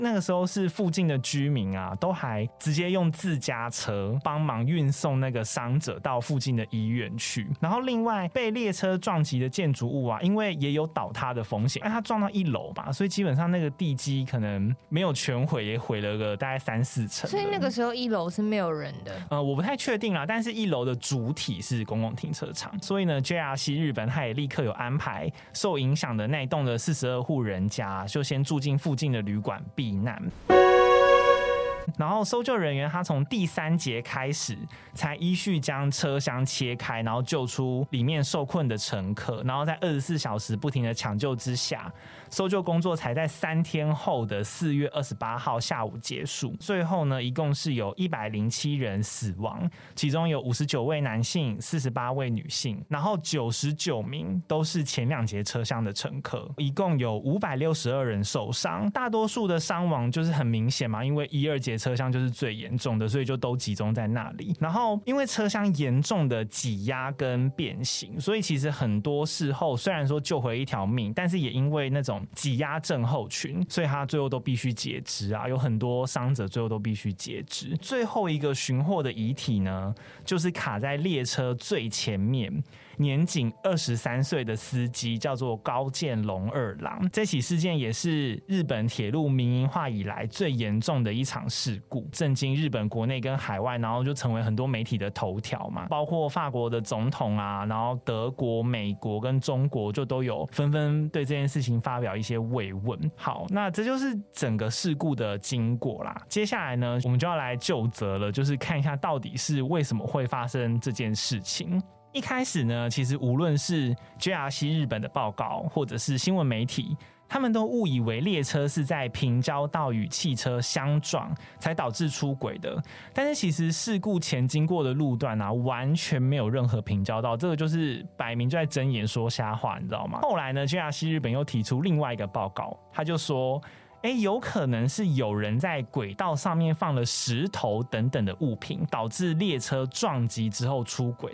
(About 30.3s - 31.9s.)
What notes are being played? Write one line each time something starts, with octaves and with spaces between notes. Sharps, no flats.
F#4 B4 C#5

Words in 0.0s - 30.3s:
那个时候是附近的居民啊，都还直接用自家车帮忙运送那个伤者到附近的医院去。然后另外被列车撞击的建筑物啊，因为也有倒塌的风险，哎，它撞到一楼嘛，所以基本上那个地基可能没有全毁，也毁了个大概三四层。所以那个时候一楼是没有人的。呃，我不太确定。了，但是一楼的主体是公共停车场，所以呢，JRC 日本他也立刻有安排受影响的那一栋的四十二户人家，就先住进附近的旅馆避难。